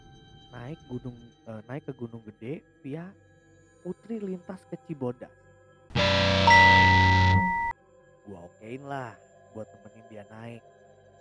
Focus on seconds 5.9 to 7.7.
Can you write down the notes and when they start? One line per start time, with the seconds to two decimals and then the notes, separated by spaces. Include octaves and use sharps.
5.96 F#2 D5
6.47 A#5 B6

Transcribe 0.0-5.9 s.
naik gunung eh, naik ke gunung gede via Putri lintas ke Cibodas.